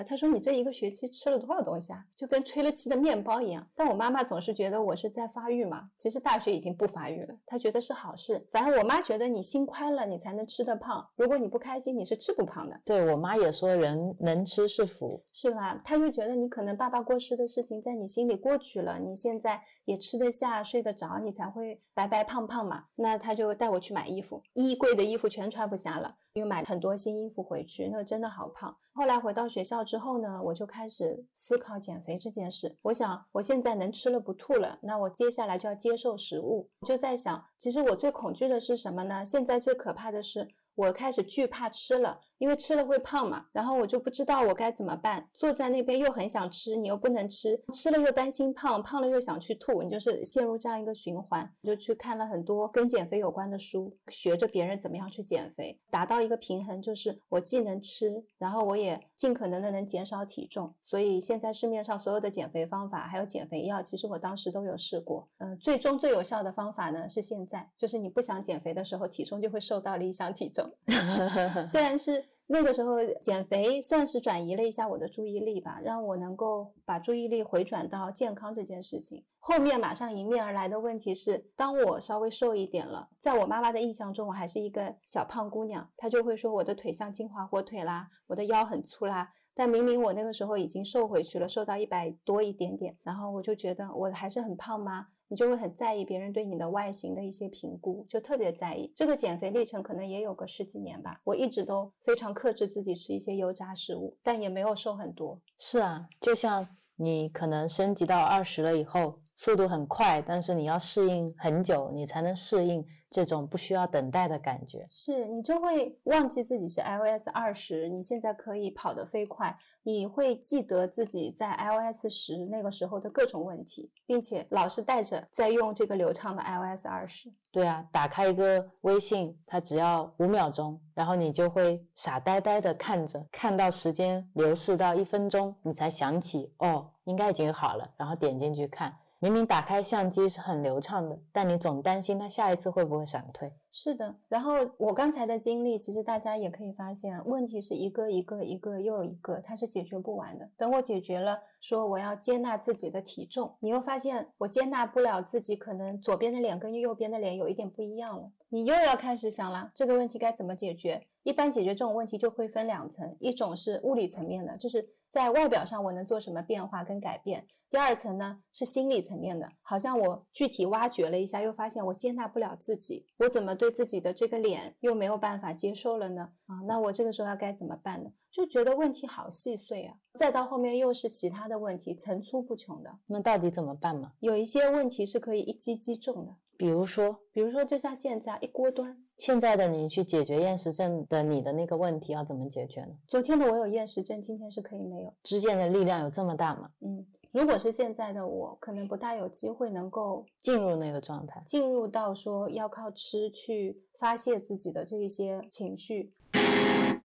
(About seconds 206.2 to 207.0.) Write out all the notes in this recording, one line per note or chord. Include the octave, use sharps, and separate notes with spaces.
G#3 B3 C4 E4 G4 G#4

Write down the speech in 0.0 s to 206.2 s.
她说你这一个学期吃了多少东西啊？就跟吹了气的面包一样。但我妈妈总是觉得我是在发育嘛。其实大学已经不发育了，她觉得是好事。反正我妈觉得你心宽了，你才能吃得胖。如果你不开心，你是吃不胖的。对我妈也说，人能吃是福，是吧？她就觉得你可能爸爸过世的事情在你心里过去了，你现在也吃得下、睡得着，你才会白白胖胖嘛。那他就带我去买衣服，衣柜的衣服全穿不下了，又买了很。多新衣服回去，那真的好胖。后来回到学校之后呢，我就开始思考减肥这件事。我想，我现在能吃了不吐了，那我接下来就要接受食物。就在想，其实我最恐惧的是什么呢？现在最可怕的是，我开始惧怕吃了。因为吃了会胖嘛，然后我就不知道我该怎么办。坐在那边又很想吃，你又不能吃，吃了又担心胖，胖了又想去吐，你就是陷入这样一个循环。就去看了很多跟减肥有关的书，学着别人怎么样去减肥，达到一个平衡，就是我既能吃，然后我也尽可能的能减少体重。所以现在市面上所有的减肥方法还有减肥药，其实我当时都有试过。嗯，最终最有效的方法呢是现在，就是你不想减肥的时候，体重就会瘦到理想体重。虽然是。那个时候减肥算是转移了一下我的注意力吧，让我能够把注意力回转到健康这件事情。后面马上迎面而来的问题是，当我稍微瘦一点了，在我妈妈的印象中，我还是一个小胖姑娘，她就会说我的腿像金华火腿啦，我的腰很粗啦。但明明我那个时候已经瘦回去了，瘦到一百多一点点，然后我就觉得我还是很胖吗？你就会很在意别人对你的外形的一些评估，就特别在意。这个减肥历程可能也有个十几年吧，我一直都非常克制自己吃一些油炸食物，但也没有瘦很多。是啊，就像你可能升级到二十了以后。速度很快，但是你要适应很久，你才能适应这种不需要等待的感觉。是你就会忘记自己是 iOS 二十，你现在可以跑得飞快，你会记得自己在 iOS 十那个时候的各种问题，并且老是带着在用这个流畅的 iOS 二十。对啊，打开一个微信，它只要五秒钟，然后你就会傻呆呆的看着，看到时间流逝到一分钟，你才想起哦，应该已经好了，然后点进去看。明明打开相机是很流畅的，但你总担心它下一次会不会闪退。是的，然后我刚才的经历，其实大家也可以发现，问题是一个一个一个又一个，它是解决不完的。等我解决了，说我要接纳自己的体重，你又发现我接纳不了自己，可能左边的脸跟右边的脸有一点不一样了，你又要开始想了，这个问题该怎么解决？一般解决这种问题就会分两层，一种是物理层面的，就是在外表上我能做什么变化跟改变；第二层呢是心理层面的，好像我具体挖掘了一下，又发现我接纳不了自己，我怎么对自己的这个脸又没有办法接受了呢？啊，那我这个时候要该怎么办呢？就觉得问题好细碎啊，再到后面又是其他的问题，层出不穷的。那到底怎么办嘛？有一些问题是可以一击击中的，比如说，比如说就像现在一锅端。现在的你去解决厌食症的你的那个问题要怎么解决呢？昨天的我有厌食症，今天是可以没有。之间的力量有这么大吗？嗯，如果是现在的我，可能不大有机会能够进入那个状态，进入到说要靠吃去发泄自己的这一些情绪。